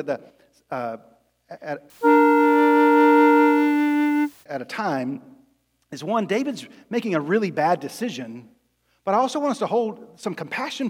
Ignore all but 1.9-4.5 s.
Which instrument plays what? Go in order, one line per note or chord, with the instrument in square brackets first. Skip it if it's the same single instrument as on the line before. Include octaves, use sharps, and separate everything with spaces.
[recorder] D4 [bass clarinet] A#4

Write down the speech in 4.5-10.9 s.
at a time. Is one, David's making a really bad decision, but I also want us to hold some compassion